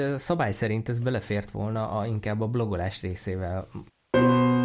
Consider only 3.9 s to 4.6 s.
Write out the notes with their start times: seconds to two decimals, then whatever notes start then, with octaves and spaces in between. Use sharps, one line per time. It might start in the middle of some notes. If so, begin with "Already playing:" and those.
4.14 B2 C5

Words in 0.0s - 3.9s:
szabály szerint ez belefért volna, a, inkább a blogolás részével